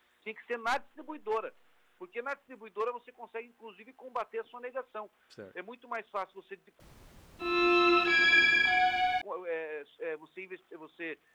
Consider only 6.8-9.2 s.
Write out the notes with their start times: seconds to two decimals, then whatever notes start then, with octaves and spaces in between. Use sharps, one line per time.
7.43 F4 E6
8.08 G#6 D7
8.68 F#5